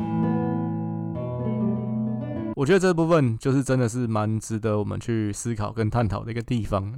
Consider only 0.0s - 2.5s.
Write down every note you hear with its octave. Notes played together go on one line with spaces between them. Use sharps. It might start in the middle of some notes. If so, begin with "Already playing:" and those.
Already playing: A2 E3
B3
B2
B3
A3
G3
A3
B3
D4
A2 E4